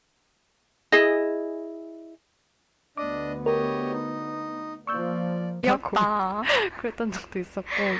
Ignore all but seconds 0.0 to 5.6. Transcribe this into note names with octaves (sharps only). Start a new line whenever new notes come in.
E4 G#4 D#5
D2 B3 D4 D#5 D6
G4 A#4 C#5 D#5
D#4
F3 A#3 D5 C#6 E6 G6